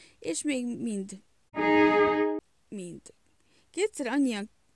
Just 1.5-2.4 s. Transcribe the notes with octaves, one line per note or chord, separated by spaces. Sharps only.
D#4 G#4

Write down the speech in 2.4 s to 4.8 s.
mind. Kétszer annyian,